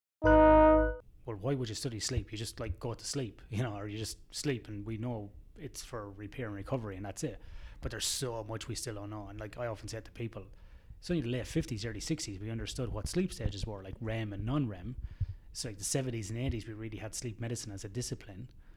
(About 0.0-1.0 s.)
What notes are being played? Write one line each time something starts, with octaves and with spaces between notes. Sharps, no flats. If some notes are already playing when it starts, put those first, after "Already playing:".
G#1 D#4 B4 F#6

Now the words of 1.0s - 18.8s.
well, why would you study sleep? You just like go to sleep, you know, or you just sleep, and we know it's for repair and recovery, and that's it but there's so much we still don't know. And like I often say to people, it's only the late 50s, early 60s we understood what sleep stages were, like REM and non REM. So like the 70s and 80s, we really had sleep medicine as a discipline.